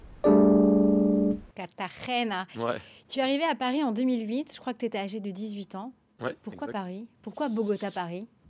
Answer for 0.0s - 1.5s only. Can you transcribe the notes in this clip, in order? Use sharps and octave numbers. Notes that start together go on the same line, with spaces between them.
G3 A3 D4 G#4 D5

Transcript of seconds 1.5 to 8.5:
Cartagena. Ouais. Tu es arrivé à Paris en 2008, je crois que tu étais âgé de 18 ans. Ouais, Pourquoi exact. Paris? Pourquoi Bogota-Paris